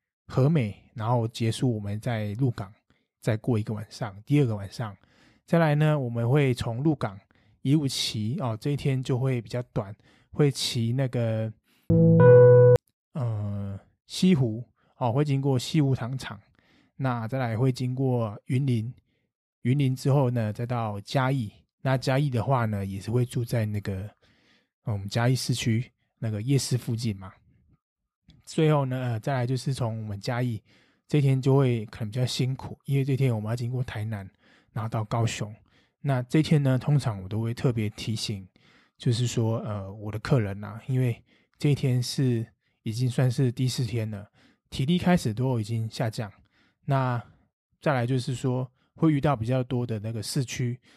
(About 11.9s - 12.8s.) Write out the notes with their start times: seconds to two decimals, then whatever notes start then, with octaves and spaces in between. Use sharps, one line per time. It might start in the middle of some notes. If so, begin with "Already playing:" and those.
Already playing: A2 E3
12.19 B2 B4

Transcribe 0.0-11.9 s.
和美，然后结束我们在鹿港再过一个晚上，第二个晚上再来呢，我们会从鹿港一路骑哦，这一天就会比较短，会骑那个。